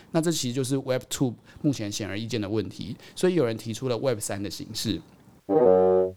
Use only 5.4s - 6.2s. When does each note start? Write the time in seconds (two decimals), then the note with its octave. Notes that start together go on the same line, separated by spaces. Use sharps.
5.48 G2
5.53 D#3
5.58 B2
5.63 F#2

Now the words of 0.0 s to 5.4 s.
那这其实就是 Web Two 目前显而易见的问题。所以有人提出了 Web 三的形式。